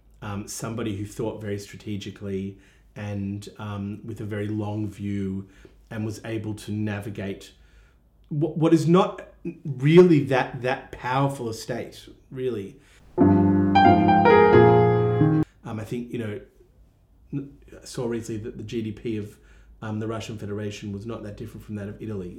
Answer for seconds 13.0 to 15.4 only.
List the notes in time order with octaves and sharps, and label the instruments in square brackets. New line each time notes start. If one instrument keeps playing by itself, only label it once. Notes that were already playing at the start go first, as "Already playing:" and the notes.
[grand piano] G2 F3
G5
G#2 F3 F5
G5
A#4
G#4
A#2 F3 G#4
D#3